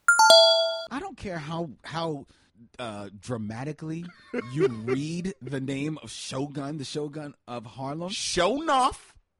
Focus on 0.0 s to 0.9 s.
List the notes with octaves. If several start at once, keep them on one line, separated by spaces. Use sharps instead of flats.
F6
A5
E5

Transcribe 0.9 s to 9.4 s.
I don't care how how uh, dramatically you read the name of Shogun, the Shogun of Harlem. Shonuff,